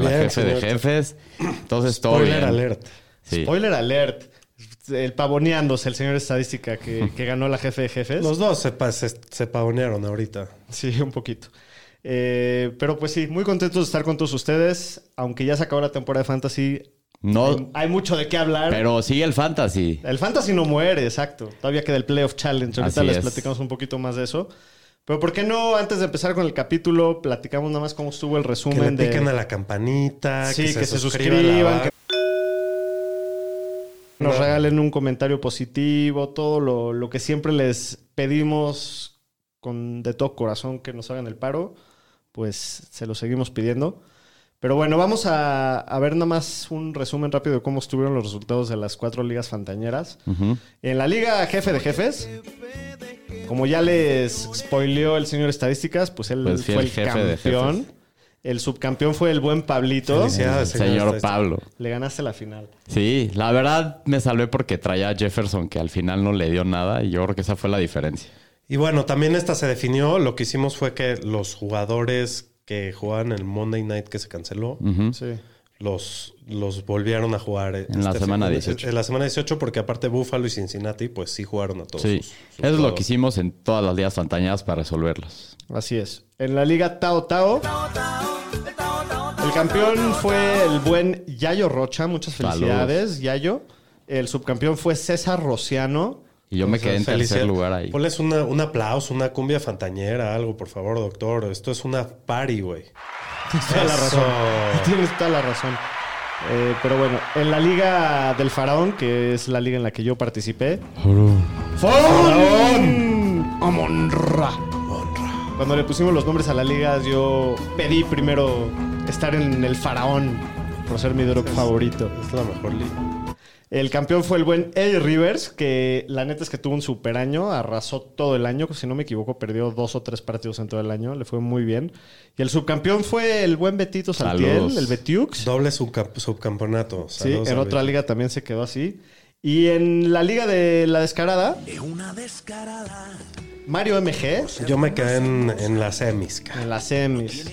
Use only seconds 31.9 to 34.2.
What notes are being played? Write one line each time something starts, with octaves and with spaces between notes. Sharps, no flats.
F#4 D#5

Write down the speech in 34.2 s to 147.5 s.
nos regalen un comentario positivo, todo lo, lo que siempre les pedimos con de todo corazón que nos hagan el paro, pues se lo seguimos pidiendo. Pero bueno, vamos a, a ver nada más un resumen rápido de cómo estuvieron los resultados de las cuatro ligas fantañeras. En la liga jefe de jefes, como ya les spoileó el señor estadísticas, pues él Pues fue el jefe campeón. El subcampeón fue el buen Pablito. Felicidades. Señor estadística. Pablo. Le ganaste la final. Sí, la verdad me salvé porque traía a Jefferson que al final no le dio nada y yo creo que esa fue la diferencia. Y bueno, también esta se definió. Lo que hicimos fue que los jugadores que jugaban el Monday Night que se canceló. Sí. los, los volvieron a jugar. En la semana 18. En la semana 18, porque aparte Buffalo y Cincinnati, pues sí jugaron a todos. Sí, sus- sus eso es lo que hicimos en todas las ligas fantañadas para resolverlos. Así es. En la liga Tao Tao. El campeón fue el buen Yayo Rocha. Muchas felicidades, Yayo. El subcampeón fue César Rociano. Y yo me quedé en tercer lugar ahí. Ponles una- un aplauso, una cumbia fantañera, algo, por favor, doctor. Esto es una party, güey. Tienes toda la razón. Tienes toda la razón. Eh, pero bueno, en la liga del faraón, que es la liga en la que yo participé. ¡Faraón! ¡Amon-Ra! cuando le pusimos los nombres a la liga, yo pedí primero estar en el faraón por ser mi drop favorito. Es la mejor liga. El campeón fue el buen Eddie Rivers, que la neta es que tuvo un super año, arrasó todo el año, si no me equivoco, perdió dos o tres partidos en todo el año, le fue muy bien. Y el subcampeón fue el buen Betito Saltiel, Saludos. el Betiux. Doble subcamp- subcampeonato. Sí, en otra liga también se quedó así. Y en la liga de la descarada, Es una descarada. Mario MG, Yo me quedé en, en las semis. ca- en las semis.